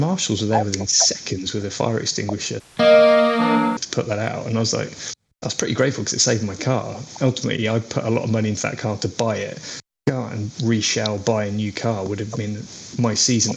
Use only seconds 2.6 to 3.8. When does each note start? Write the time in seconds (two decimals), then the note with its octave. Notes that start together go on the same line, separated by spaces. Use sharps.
2.79 A#3 D#5
3.39 E3 F#3 D4